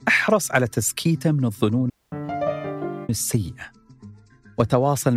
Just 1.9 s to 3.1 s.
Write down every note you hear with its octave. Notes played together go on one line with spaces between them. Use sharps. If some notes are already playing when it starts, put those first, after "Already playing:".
D3
D3 F5
D5
D3 D#5
D3 G4
G3 F4